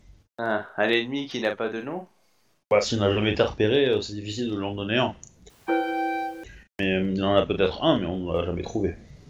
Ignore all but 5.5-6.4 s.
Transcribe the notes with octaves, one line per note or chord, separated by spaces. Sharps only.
E4 B4 C5 G5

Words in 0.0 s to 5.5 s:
Ah, un ennemi qui n'a pas de nom? Bah, s'il n'a jamais été repéré, euh, c'est difficile de l'en donner un.